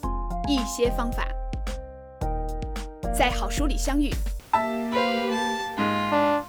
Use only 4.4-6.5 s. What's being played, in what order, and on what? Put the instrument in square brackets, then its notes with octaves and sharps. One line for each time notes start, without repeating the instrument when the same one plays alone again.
[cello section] A#3 G4 [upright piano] E5 A5
[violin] B4 F5 [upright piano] C5 B5
[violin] A5
[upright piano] G#2 G#3 [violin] F4
[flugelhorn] D4